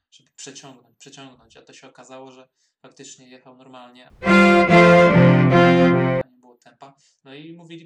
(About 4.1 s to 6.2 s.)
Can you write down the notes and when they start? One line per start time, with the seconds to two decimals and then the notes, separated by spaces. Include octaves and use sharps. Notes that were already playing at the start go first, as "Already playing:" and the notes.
4.26 G3 F4 C5 F5
4.67 F3 A3 F4 C5 F5
5.08 C3 F3 D4
5.50 F3 C4 F4
5.91 C3